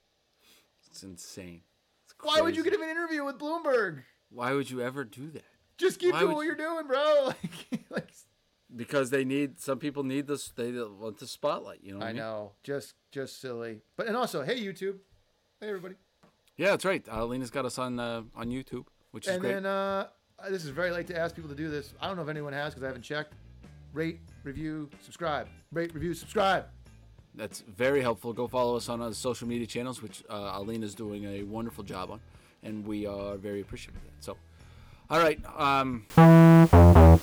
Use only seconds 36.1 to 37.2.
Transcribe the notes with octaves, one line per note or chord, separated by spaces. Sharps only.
E3
F2
E2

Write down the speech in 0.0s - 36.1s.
it's insane. It's Why would you give him an interview with Bloomberg? Why would you ever do that? Just keep Why doing what you- you're doing, bro. Like, like Because they need some people need this. They want the spotlight. You know. I, I mean? know, just just silly. But and also, hey YouTube, hey everybody. Yeah, that's right. Uh, Lena's got us on uh, on YouTube, which is And great. And then uh, this is very late to ask people to do this. I don't know if anyone has because I haven't checked. Rate, review, subscribe. Rate, review, subscribe. That's very helpful. Go follow us on our social media channels, which uh, Alina's doing a wonderful job on, and we are very appreciative of that. So, all right, um,